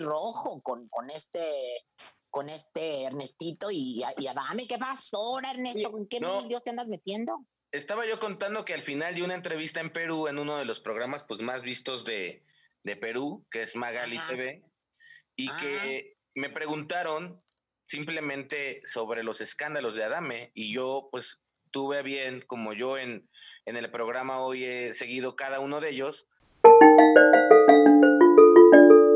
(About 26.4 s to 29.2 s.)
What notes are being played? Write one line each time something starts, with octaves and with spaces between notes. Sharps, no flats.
A#4 A5
D#4 G5
D#4 F5
C5 D5
C5 F5
A4 F5
D4 F5
D4
C5
F4
A4
F4
D4 D5
A4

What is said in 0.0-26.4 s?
rojo con, con este con este Ernestito y, y Adame. ¿Qué pasó ahora, Ernesto? ¿Con qué no, te andas metiendo? Estaba yo contando que al final de una entrevista en Perú, en uno de los programas pues, más vistos de, de Perú, que es Magali TV, y que me preguntaron simplemente sobre los escándalos de Adame, y yo pues tuve bien, como yo en, en el programa hoy he seguido cada uno de ellos